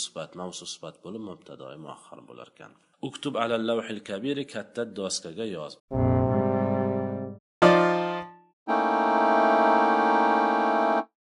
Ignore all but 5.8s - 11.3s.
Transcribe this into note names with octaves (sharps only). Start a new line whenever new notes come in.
A#1 F2 C3
G#2 G3
F3 D#4 F4 D5
A3 A#3 C#4 D#4 E4 G5